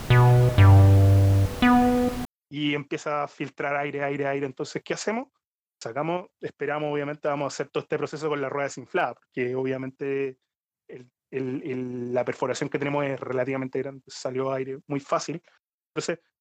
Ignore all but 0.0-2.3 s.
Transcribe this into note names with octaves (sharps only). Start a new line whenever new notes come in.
B2
G2
B3